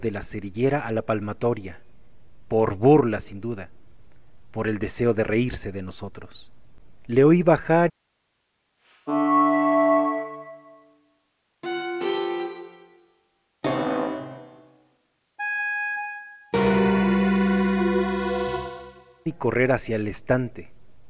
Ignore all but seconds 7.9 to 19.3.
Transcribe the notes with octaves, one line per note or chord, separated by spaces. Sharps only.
D3 E5 C#6
F4 F#5
F3 G4 A4 B4 G5
A1 C3 B3 C4 D#4 C#5
G#5
C2 G3 F4 F#4 A#4 B4